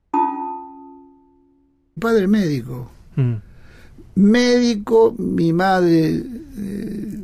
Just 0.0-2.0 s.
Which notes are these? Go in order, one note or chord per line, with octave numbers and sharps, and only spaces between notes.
C#4 F4 A5 D#6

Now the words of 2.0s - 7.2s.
padre médico. Mm, médico, mi madre, eh,